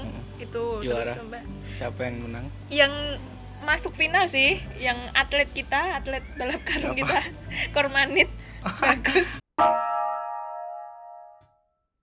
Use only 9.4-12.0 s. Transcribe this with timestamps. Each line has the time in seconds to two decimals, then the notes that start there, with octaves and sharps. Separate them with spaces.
9.59 D#5 F5 G#5 A#5 D6 E6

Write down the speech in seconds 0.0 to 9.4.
Hmm. itu Juara. terus lomba Siapa yang menang? yang masuk final sih yang atlet kita atlet balap karung Siapa? kita Kormanit bagus